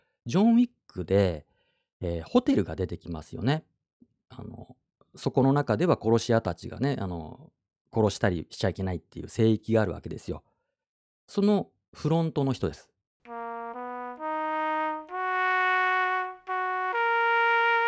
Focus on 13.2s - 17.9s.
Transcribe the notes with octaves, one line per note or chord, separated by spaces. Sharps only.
A#3
B3
D#4
F#4
F#4
A#4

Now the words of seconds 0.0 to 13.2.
ジョン・ウィックで、えー、ホテルが出てきますよね。あの、そこの中では殺し屋たちがね、あの、殺したりしちゃいけないっていう聖域があるわけですよ。そのフロントの人です。